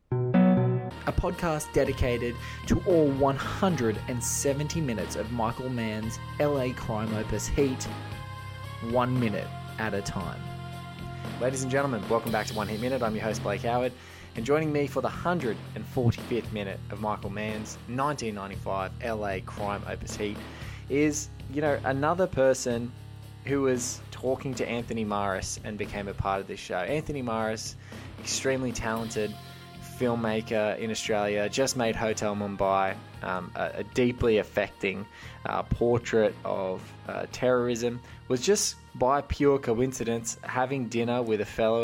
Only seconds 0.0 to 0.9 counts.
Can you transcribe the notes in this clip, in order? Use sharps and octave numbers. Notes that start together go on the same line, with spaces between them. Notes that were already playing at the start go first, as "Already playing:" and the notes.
B2
F#3 B3
B2